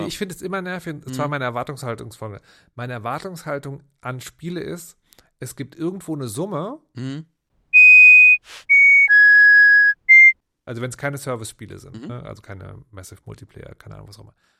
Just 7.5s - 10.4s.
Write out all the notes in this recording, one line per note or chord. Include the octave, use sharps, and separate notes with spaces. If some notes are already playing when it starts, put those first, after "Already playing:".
D#7
C#7
G#6
C7